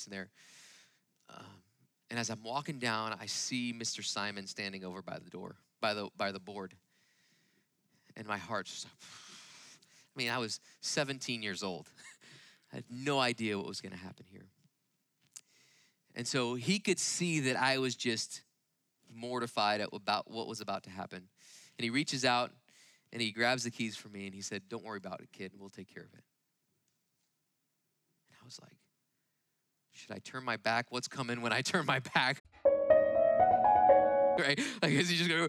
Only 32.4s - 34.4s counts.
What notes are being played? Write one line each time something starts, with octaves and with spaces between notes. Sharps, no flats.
C#5
D#5
E5
F#5
F#5
G#5
F#5
C#5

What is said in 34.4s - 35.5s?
right? Like, is he just gonna